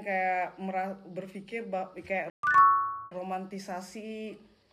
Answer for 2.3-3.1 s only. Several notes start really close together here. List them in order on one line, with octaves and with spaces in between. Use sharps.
D6 F#6 A6 C#6 E6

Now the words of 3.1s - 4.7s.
romantisasi